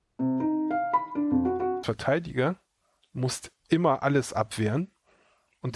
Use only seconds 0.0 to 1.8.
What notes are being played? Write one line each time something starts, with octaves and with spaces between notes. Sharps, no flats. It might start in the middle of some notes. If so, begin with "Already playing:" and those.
C3
D#4
F5
B5
D4
F2
F#4
F#4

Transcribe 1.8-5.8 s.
Verteidiger musst immer alles abwehren und